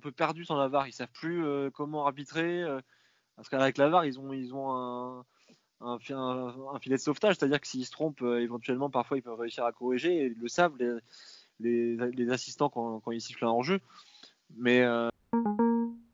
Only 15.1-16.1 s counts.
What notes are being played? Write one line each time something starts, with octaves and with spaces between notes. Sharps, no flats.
A#3
G#3
A#3